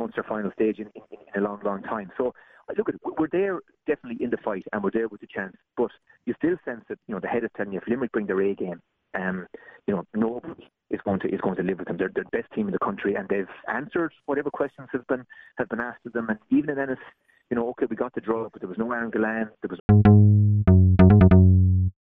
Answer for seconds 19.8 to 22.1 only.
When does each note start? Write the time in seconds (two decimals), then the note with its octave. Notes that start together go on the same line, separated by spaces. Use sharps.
19.89 G#2
20.05 G#2
20.67 F#2
20.99 F#2
21.10 G#2
21.21 F#2
21.31 F#2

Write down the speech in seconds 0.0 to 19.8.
Munster final stage in, in, in a long, long time. So I look at we're there definitely in the fight and we're there with the chance, but you still sense that, you know, the head is telling you if Limerick bring their A game, um, you know, nobody is going to is going to live with them. They're, the best team in the country, and they've answered whatever questions have been have been asked of them. And even in Ennis, you know, okay, we got the draw, but there was no Aaron Gillane, there was